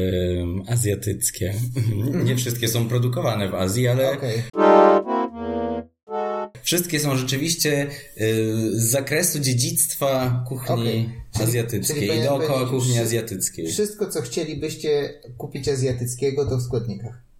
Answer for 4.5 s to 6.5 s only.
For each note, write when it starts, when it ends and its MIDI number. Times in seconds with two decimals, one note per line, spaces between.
4.56 4.97 55
4.56 4.97 56
4.56 4.97 63
4.56 4.97 65
4.56 4.97 67
4.56 4.97 69
5.05 5.24 58
5.05 5.24 60
5.05 5.24 64
5.05 5.24 66
5.30 5.78 40
5.30 5.78 58
6.09 6.44 56
6.09 6.44 66
6.09 6.44 69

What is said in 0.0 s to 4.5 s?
azjatyckie. nie wszystkie są produkowane w Azji, ale Okej.